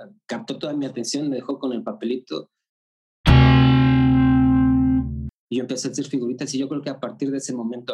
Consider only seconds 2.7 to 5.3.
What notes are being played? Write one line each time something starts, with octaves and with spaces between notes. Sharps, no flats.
D2 C3 C4 G#5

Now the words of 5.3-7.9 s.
y yo empecé a hacer figuritas y yo creo que a partir de ese momento